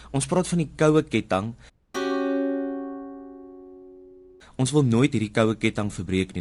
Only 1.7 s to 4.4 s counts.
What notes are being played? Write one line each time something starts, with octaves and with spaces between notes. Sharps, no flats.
C#4 F#4 G4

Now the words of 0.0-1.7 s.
Ons praat van die koue ketting.